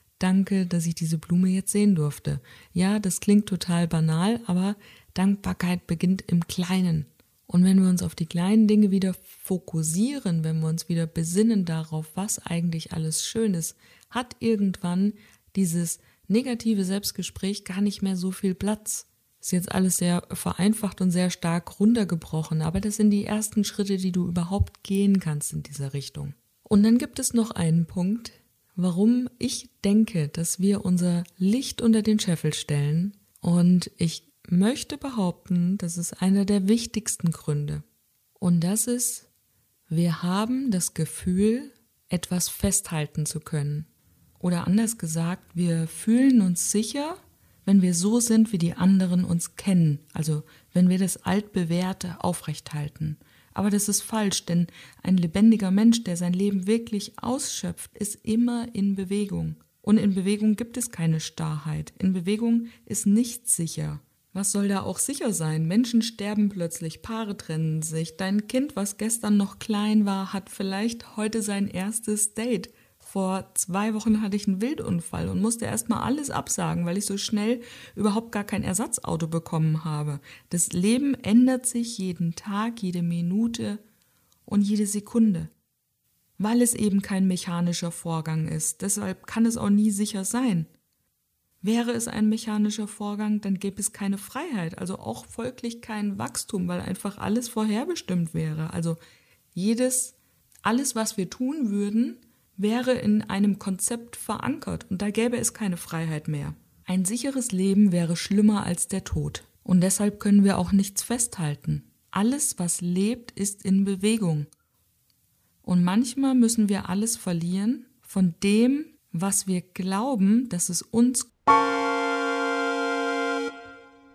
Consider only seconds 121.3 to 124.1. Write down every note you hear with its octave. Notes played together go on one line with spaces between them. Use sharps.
C#4 A#4 C5 F5 A5 C#6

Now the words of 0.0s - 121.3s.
Danke, dass ich diese Blume jetzt sehen durfte. Ja, das klingt total banal, aber Dankbarkeit beginnt im Kleinen. Und wenn wir uns auf die kleinen Dinge wieder fokussieren, wenn wir uns wieder besinnen darauf, was eigentlich alles schön ist, hat irgendwann dieses negative Selbstgespräch gar nicht mehr so viel Platz. Ist jetzt alles sehr vereinfacht und sehr stark runtergebrochen, aber das sind die ersten Schritte, die du überhaupt gehen kannst in dieser Richtung. Und dann gibt es noch einen Punkt, warum ich denke, dass wir unser Licht unter den Scheffel stellen. Und ich möchte behaupten, das ist einer der wichtigsten Gründe. Und das ist, wir haben das Gefühl, etwas festhalten zu können. Oder anders gesagt, wir fühlen uns sicher, wenn wir so sind, wie die anderen uns kennen. Also wenn wir das Altbewährte aufrechthalten. Aber das ist falsch, denn ein lebendiger Mensch, der sein Leben wirklich ausschöpft, ist immer in Bewegung. Und in Bewegung gibt es keine Starrheit. In Bewegung ist nichts sicher. Was soll da auch sicher sein? Menschen sterben plötzlich, Paare trennen sich, dein Kind, was gestern noch klein war, hat vielleicht heute sein erstes Date. Vor zwei Wochen hatte ich einen Wildunfall und musste erstmal alles absagen, weil ich so schnell überhaupt gar kein Ersatzauto bekommen habe. Das Leben ändert sich jeden Tag, jede Minute und jede Sekunde. Weil es eben kein mechanischer Vorgang ist. Deshalb kann es auch nie sicher sein. Wäre es ein mechanischer Vorgang, dann gäbe es keine Freiheit, also auch folglich kein Wachstum, weil einfach alles vorherbestimmt wäre. Also jedes, alles, was wir tun würden, wäre in einem Konzept verankert und da gäbe es keine Freiheit mehr. Ein sicheres Leben wäre schlimmer als der Tod. Und deshalb können wir auch nichts festhalten. Alles, was lebt, ist in Bewegung. Und manchmal müssen wir alles verlieren von dem, was wir glauben, dass es uns